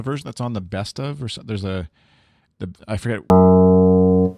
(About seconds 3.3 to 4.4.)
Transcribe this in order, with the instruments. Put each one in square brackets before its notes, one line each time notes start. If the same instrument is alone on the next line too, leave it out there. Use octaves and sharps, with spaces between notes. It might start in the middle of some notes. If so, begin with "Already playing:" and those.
Already playing: [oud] F#2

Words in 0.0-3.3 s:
version that's on the best of or so, there's a the I forget